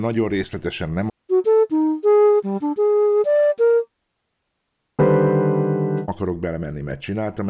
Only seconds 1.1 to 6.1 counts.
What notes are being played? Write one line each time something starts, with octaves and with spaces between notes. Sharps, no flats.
F#4
A4
D#4
G#4
G3
D4
G#4
D5
A#4
D3 D#3 G3 B4 C5